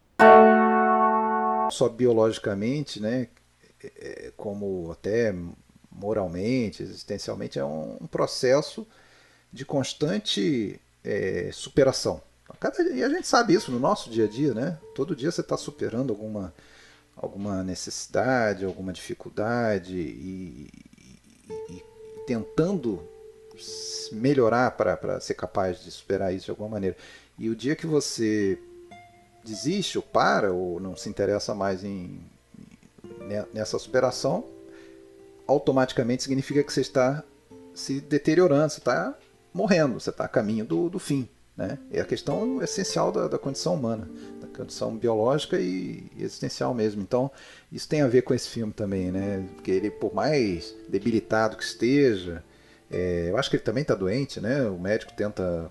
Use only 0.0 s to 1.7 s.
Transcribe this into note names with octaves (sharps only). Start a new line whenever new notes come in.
A3 F#4